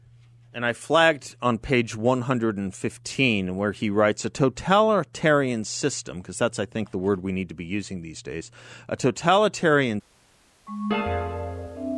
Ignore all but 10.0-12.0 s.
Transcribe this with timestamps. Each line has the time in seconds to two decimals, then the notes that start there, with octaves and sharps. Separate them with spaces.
10.67 G#3 C#6
10.91 A3 G#4 A#4 D5 F5 A5
11.06 F2
11.75 C4 D4 E5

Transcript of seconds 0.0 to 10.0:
And I flagged on page 115 where he writes a totalitarian system, because that's, I think, the word we need to be using these days. A totalitarian